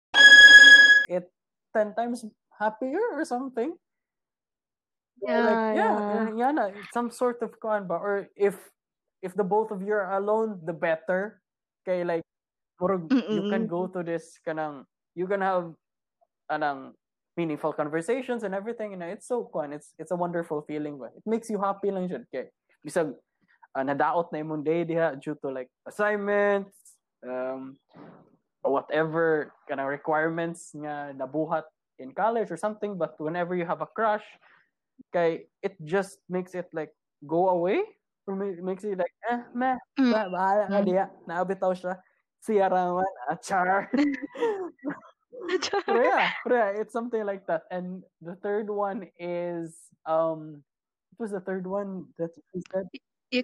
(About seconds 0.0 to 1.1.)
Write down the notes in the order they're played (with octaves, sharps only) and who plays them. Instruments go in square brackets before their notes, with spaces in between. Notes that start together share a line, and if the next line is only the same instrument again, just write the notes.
[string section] G#6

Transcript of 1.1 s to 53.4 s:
it ten times happier or something. yeah like yeah, yeah. yeah, na, some sort of kuan ba? Or if if the both of you are alone, the better. Okay, like you can go to this kanang you can have anang meaningful conversations and everything and it's so fun it's it's a wonderful feeling ba? It makes you happy lang jud kay. Bisag uh, nadaot na imong day diha due to like assignments um whatever kind of requirements nga nabuhat in college or something but whenever you have a crush kay it just makes it like go away or ma- makes it like eh meh Mm. ba bahala ka Mm. diha naabitaw siya siya raman ah, char pero yeah, pero yeah, it's something like that. And the third one is um, what was the third one that you said? you